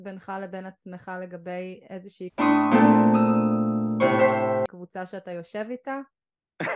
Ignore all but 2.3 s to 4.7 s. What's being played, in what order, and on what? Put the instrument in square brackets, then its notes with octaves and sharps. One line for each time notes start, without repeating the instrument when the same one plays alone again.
[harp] A2 D4 E4 C6 C#6 D#6
A#2 A3 C4 D4 A4
D#6 E6
A2 C3 E4 C5 C#6
C5 E5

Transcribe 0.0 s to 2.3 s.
בינך לבין עצמך לגבי איזושהי